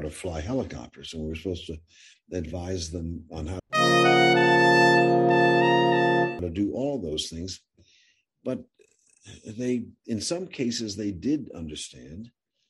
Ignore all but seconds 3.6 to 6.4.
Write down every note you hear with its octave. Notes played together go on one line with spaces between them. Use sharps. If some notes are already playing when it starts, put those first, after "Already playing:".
C#3 F3 A#3 D#5
F#5
A5
A5
A#5
A5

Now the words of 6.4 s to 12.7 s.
to do all those things. But they in some cases they did understand